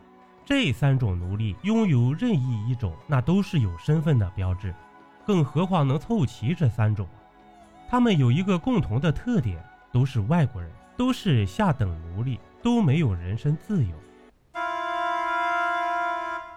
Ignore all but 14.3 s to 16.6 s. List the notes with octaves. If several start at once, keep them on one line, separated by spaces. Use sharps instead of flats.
E4 F4 F5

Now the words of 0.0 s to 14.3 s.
这三种奴隶拥有任意一种，那都是有身份的标志，更何况能凑齐这三种？他们有一个共同的特点，都是外国人，都是下等奴隶，都没有人身自由。